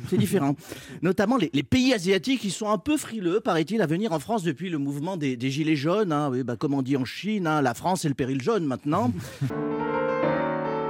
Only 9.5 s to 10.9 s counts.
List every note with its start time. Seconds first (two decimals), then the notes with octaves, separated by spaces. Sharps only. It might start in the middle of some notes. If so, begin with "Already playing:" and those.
Already playing: D#2 D3 A3
9.71 A4
9.80 A#4
9.87 C5
9.94 A#4
10.08 C5
10.22 F#2 D#3 F#3 A#3 D5
10.65 A4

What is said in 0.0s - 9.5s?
C'est différent. Notamment les, les pays asiatiques, qui sont un peu frileux, paraît-il, à venir en France depuis le mouvement des, des gilets jaunes. hein. Oui, bah, comme on dit en Chine, hein, la France c'est le péril jaune maintenant.